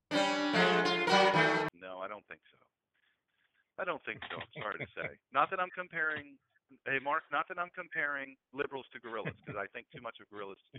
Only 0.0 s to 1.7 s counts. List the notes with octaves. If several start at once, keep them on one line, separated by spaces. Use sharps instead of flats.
G3 C#4 D4
F3 G#3 A3
F4
F#3 F#4 A#4
D#3 A3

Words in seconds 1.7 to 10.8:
No, I don't think so. I don't think so. I'm sorry to say. Not that I'm comparing. Hey, Mark. Not that I'm comparing liberals to gorillas, because I think too much of gorillas to